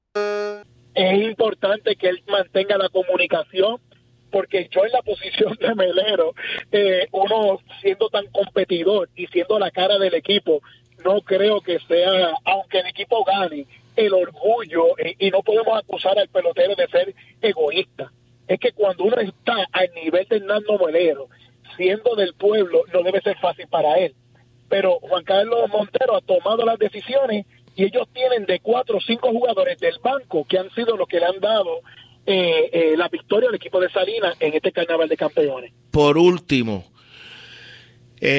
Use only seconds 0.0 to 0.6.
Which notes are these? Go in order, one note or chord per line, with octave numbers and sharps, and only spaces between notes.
G#3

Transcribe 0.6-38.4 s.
es importante que él mantenga la comunicación, porque yo en la posición de Melero, eh, uno siendo tan competidor y siendo la cara del equipo, no creo que sea, aunque el equipo gane, el orgullo eh, y no podemos acusar al pelotero de ser egoísta. Es que cuando uno está al nivel de Hernando Molero, siendo del pueblo, no debe ser fácil para él. Pero Juan Carlos Montero ha tomado las decisiones y ellos tienen de cuatro o cinco jugadores del banco que han sido los que le han dado eh, eh, la victoria al equipo de Salinas en este carnaval de campeones. Por último,